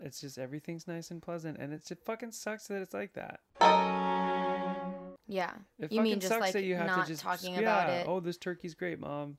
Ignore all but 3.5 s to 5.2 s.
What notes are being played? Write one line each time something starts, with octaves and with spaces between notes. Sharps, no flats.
F#3 C#4 A4 A#4 D#5 A#5